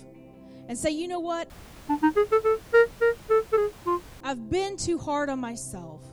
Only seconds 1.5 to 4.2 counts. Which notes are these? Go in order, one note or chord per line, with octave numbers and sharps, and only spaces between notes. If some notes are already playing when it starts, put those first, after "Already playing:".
D4
D#4
G#4
A4
A4
A#4
A#4
A4
A4
G#4
F4